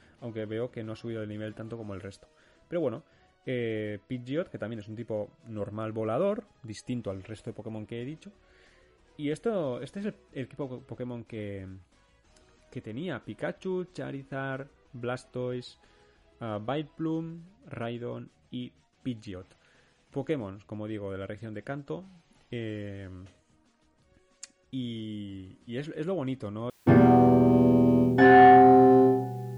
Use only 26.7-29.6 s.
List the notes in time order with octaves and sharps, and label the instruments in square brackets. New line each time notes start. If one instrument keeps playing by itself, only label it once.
[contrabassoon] E2 [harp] B2 G3 A#3
[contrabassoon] C3 [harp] F#5 G#5 A6